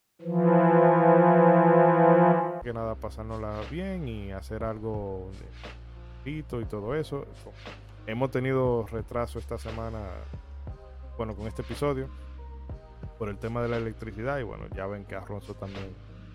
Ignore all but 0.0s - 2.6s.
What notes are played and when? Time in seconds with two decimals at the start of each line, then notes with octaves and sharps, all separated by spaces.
0.22 E3 F3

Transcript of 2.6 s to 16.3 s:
que nada pasárnosla bien y hacer algo de y todo eso. Hemos tenido retraso esta semana, bueno, con este episodio, por el tema de la electricidad y bueno, ya ven que Alonso también